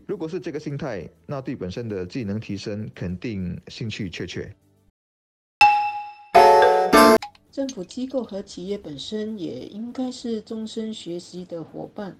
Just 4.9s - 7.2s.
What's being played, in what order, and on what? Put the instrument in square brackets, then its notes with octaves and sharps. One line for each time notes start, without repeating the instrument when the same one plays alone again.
[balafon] G#5
[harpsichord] F#3 [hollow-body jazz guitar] G#4 A4 [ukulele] D#5 F5 F#5
[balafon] B4
[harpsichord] A3 C5 [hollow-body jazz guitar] A#3 F4 A4 [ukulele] D4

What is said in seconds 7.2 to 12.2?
政府机构和企业本身也应该是终身学习的伙伴。